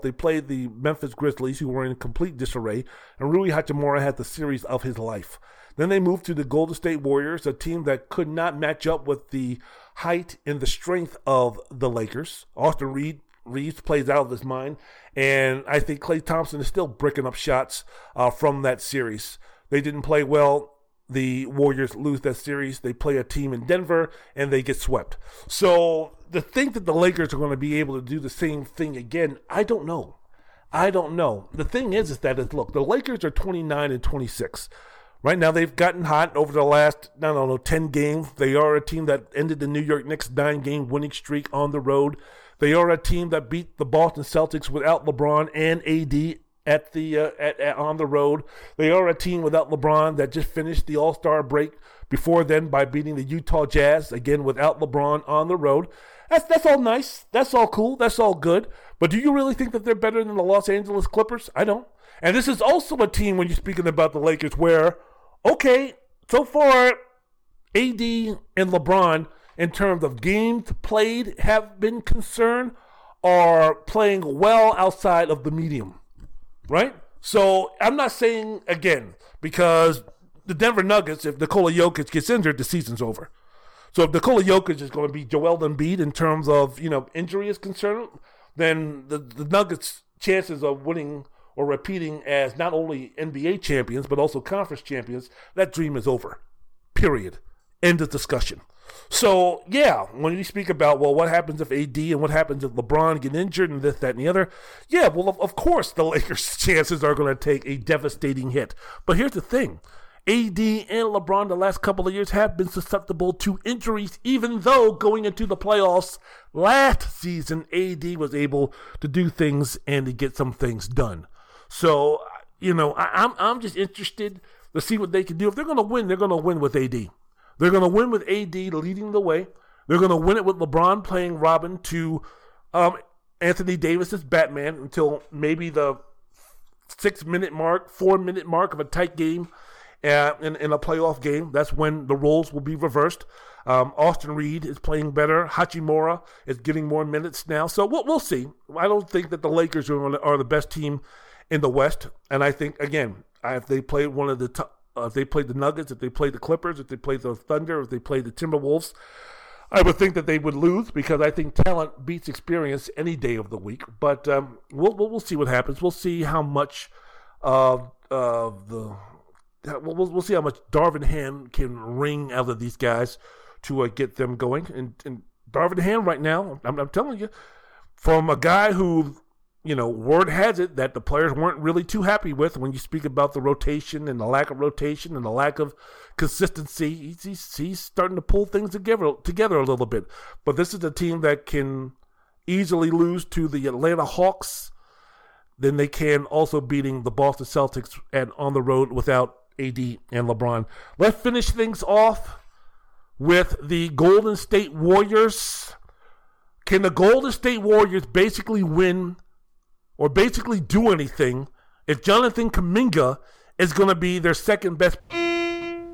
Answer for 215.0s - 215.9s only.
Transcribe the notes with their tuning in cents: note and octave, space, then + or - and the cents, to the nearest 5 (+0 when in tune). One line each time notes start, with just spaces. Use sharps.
F4 -40